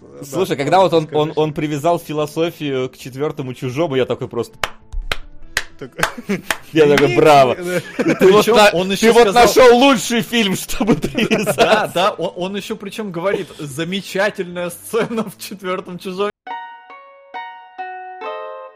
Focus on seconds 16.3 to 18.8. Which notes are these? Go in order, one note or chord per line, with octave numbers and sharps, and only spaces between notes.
F#5 A#5
C#5
F#5 A#5
F#4
A4 C5 D#5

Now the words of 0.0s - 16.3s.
Слушай, когда вот он, он, он привязал философию к четвертому чужому, я такой просто... Я такой, браво. Ты вот, он еще ты вот нашел лучший фильм, чтобы привязать. Да, да, он, он еще причем говорит, замечательная сцена в четвертом чужом.